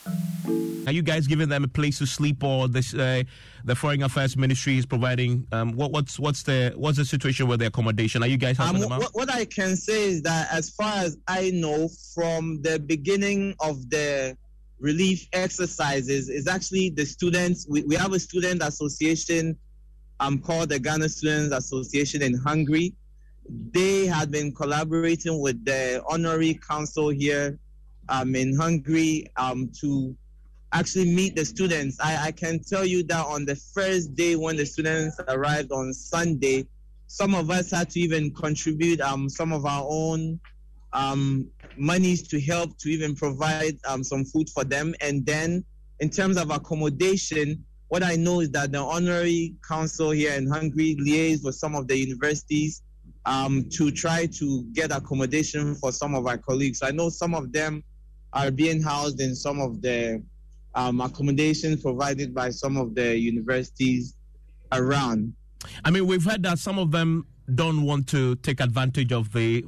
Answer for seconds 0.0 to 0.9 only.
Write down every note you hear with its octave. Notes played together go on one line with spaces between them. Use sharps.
E3 F#3
A#3 C#4 E4 A4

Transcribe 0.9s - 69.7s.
Are you guys giving them a place to sleep, or this uh, the Foreign Affairs Ministry is providing? Um, what, what's what's the what's the situation with the accommodation? Are you guys helping um, them out? What, what I can say is that, as far as I know, from the beginning of the relief exercises, is actually the students. We, we have a student association um, called the Ghana Students Association in Hungary they had been collaborating with the honorary consul here um, in Hungary um, to actually meet the students. I, I, can tell you that on the first day when the students arrived on Sunday, some of us had to even contribute um, some of our own um, monies to help to even provide um, some food for them. And then, in terms of accommodation, what I know is that the honorary consul here in Hungary liaised with some of the universities um, to try to get accommodation for some of our colleagues. I know some of them are being housed in some of the um, accommodations provided by some of the universities around. I mean, we've heard that some of them don't want to take advantage of the